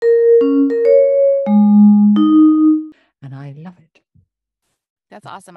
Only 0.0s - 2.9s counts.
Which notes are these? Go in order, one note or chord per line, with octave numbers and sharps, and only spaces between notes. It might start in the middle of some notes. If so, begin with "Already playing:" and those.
A#4
C#4
A#4
C#5
G#3
D#4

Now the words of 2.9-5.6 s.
and i love it That's awesome.